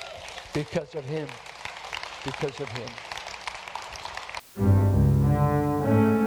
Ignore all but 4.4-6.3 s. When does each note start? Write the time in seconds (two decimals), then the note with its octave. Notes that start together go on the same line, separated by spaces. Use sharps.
4.56 G#1 G2 G3
4.92 C#2
5.22 D3
5.82 G#2 A3 C#4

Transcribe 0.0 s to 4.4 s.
because of him. Because of him.